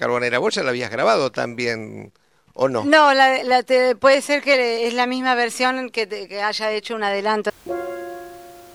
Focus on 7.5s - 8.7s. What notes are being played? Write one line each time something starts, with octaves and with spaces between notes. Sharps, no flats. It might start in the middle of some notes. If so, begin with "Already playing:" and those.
F4 F#4 C#5 F5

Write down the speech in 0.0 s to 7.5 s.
Carbonera? ¿Vos ya la habías grabado también o no? No, la, la te- puede ser que es la misma versión que, te- que haya hecho un adelanto